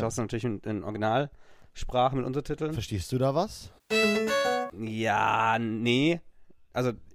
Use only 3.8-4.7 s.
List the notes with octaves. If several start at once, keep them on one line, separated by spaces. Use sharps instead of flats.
A3 E5
G#3
A3
D4 C#5
B3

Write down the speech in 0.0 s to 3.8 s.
schaue es natürlich in, in Originalsprache mit Untertiteln. Verstehst du da was?